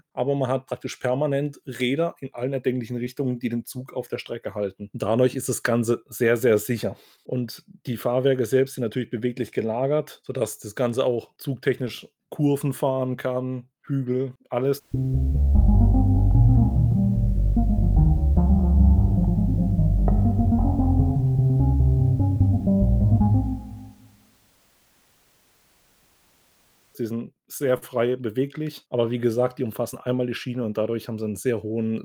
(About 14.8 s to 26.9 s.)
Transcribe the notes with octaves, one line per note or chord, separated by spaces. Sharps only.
C3
C#2
C#2
G1 G#3
G#3
G2
A#3
G2 C4
G1 C#4
A#2 C#4
C4
C2 A#3
G#3
A#2 D#3
F3
A#2 G3
G1
G1
G1 A#3
G#3
G1
F3
C#2 D#3
C#2
C#2 F3
G3
C#2
F3
G2
G#1
G#1 F3
F3
G#1 G#3
C4
G2 F3
G1 D#3
G2
G#3
G2
A#3
F1 A#3
A#3
F1
C#4
F1 C4
C#3
C3
C3
C4
C#2 C#4
C3
G2 C4
G2 C#4
G2 C4
A#3
G2
G3
A#1
G#2
A#3
G#2 G#3
C4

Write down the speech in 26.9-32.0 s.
Die sind sehr frei beweglich. Aber wie gesagt, die umfassen einmal die Schiene und dadurch haben sie einen sehr hohen